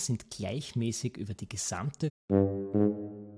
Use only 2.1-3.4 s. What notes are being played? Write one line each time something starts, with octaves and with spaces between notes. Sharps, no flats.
G2
G#2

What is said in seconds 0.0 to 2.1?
sind gleichmäßig über die gesamte